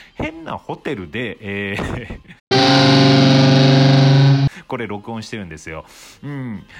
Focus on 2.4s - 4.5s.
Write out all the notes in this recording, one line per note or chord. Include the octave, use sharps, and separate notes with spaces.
C#3 G4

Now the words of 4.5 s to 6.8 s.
これ録音してるんですよ。うん。